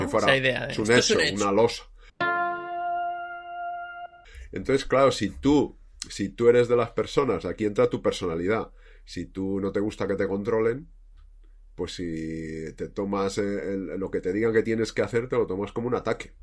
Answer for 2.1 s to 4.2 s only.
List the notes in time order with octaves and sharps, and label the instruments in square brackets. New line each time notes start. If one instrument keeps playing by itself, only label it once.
[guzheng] F4 [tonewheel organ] F5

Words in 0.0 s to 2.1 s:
si fuera Esa idea de, es un es un hecho. una losa.